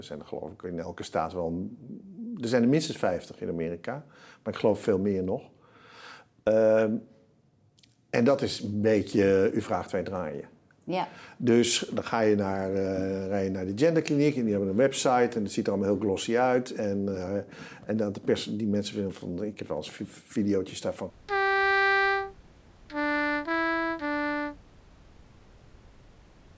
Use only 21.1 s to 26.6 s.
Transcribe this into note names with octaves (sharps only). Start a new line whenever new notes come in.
G4
D4
E4
D4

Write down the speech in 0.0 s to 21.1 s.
Er zijn er geloof ik in elke staat wel. een- Er zijn er minstens 50 in Amerika, maar ik geloof veel meer nog. Ehm, en dat is een beetje, u vraagt wij draaien. Ja. Dus dan ga je naar, eh, rij je naar de genderkliniek en die hebben een website en het ziet er allemaal heel glossy uit. En, eh, en dat de pers, die mensen vinden van, ik heb wel eens vi- videootjes daarvan